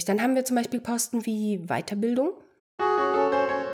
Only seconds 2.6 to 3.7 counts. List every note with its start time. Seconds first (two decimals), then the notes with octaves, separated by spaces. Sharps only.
2.79 F#4 G#4
2.98 C#4 F#4
3.14 C#4 A4
3.31 C#4 C5
3.49 C#4 C#5